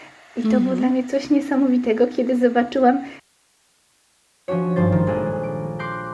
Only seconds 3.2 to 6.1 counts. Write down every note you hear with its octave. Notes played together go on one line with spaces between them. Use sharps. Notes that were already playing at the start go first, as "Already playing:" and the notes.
F3 C#4 D4 F#4 C#5
G#1 G2 F3 C5 A6
D#3
A#1 G#3 G#4 A4 F#6
D7
C6 D6 F#6 G6 A#6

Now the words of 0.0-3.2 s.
I to było mhm. dla mnie coś niesamowitego, kiedy zobaczyłam,